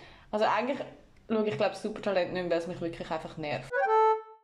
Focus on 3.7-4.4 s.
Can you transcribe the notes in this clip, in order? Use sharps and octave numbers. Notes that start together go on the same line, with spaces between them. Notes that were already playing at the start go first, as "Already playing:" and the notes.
B4
C#5
G5
A4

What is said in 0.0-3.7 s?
Also eigentlich schaue ich glaube Supertalent nicht mehr, weil es mich wirklich einfach nervt.